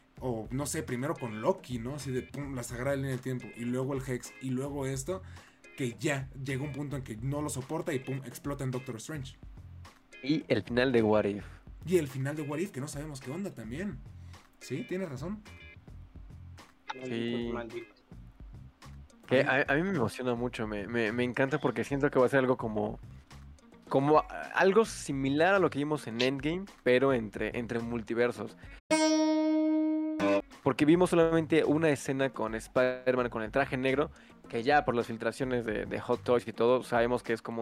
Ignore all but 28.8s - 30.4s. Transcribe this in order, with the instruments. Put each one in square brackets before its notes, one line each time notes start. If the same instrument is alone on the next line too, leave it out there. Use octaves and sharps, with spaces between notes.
[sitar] D#4
G2